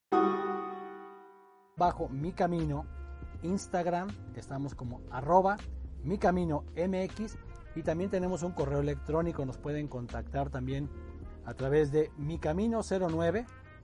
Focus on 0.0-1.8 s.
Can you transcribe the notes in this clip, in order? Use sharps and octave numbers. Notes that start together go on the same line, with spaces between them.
G3 F#4 F#5 C#6 D#6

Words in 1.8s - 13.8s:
bajo Mi Camino. Instagram estamos como arroba Mi Camino MX y también tenemos un correo electrónico, nos pueden contactar también a través de micamino09